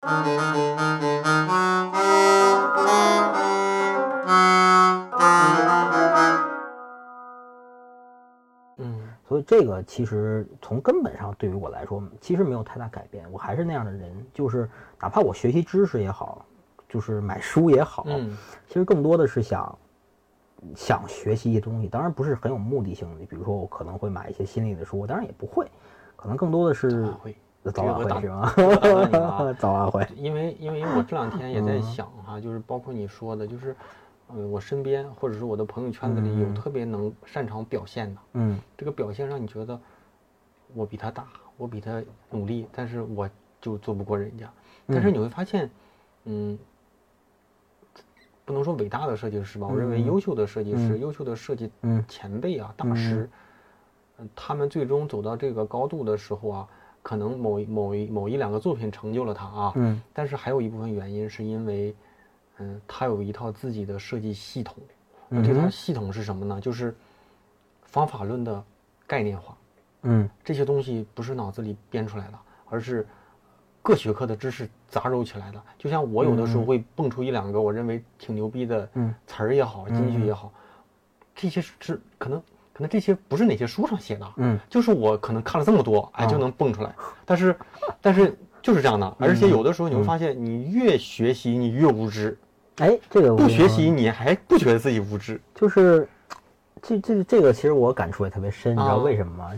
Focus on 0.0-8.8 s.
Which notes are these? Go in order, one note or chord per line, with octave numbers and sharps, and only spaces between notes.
D#3 C#4 D4
D3
D#3
D3
D#3
D3
D#3
F#3
G3 D#4
D#4
D#4
B3
C#4
C#4
G3 C#4
G#3 B3
E4 F4
D#4
C#4
G3 D4
C#4
C4
C#4
F#3
B3
F3 C4
D#3
E3 A#3
F3 B3
C#4
E3 F4
E4
E3 D#4
C#4